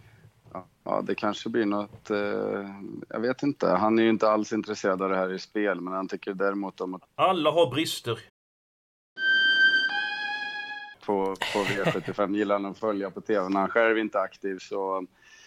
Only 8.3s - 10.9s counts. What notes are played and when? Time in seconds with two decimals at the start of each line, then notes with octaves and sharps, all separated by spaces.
9.20 G6
9.94 G#5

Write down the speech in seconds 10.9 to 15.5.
På, på V75 gillar han att följa på TV när han själv inte är aktiv. Så